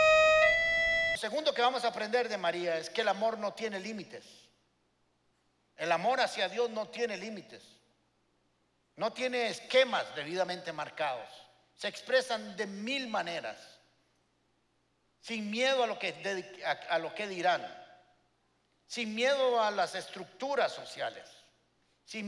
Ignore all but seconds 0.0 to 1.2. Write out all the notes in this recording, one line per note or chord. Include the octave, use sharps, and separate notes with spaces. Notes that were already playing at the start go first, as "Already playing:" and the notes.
Already playing: D#5
E5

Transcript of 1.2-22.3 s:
segundo que vamos a aprender de María es que el amor no tiene límites. El amor hacia Dios no tiene límites. No tiene esquemas debidamente marcados. Se expresan de mil maneras sin miedo a lo que, a, lo que dirán, sin miedo a las estructuras sociales, sin